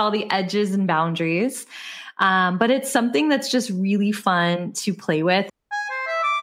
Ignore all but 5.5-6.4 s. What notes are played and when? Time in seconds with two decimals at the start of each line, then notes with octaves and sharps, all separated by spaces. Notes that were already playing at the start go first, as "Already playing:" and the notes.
5.72 G#5
5.90 C5
6.07 E5
6.23 D6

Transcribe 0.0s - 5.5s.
all the edges and boundaries. Um, but it's something that's just really fun to play with.